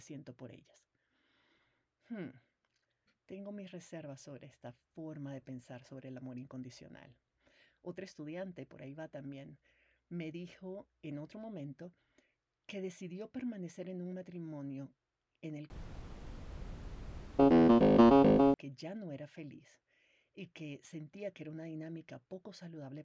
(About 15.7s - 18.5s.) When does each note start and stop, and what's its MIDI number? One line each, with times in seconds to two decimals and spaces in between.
17.39 17.48 49
17.50 17.69 40
17.69 17.79 46
17.80 17.95 32
17.98 18.09 46
18.10 18.23 49
18.24 18.35 32
18.38 18.51 49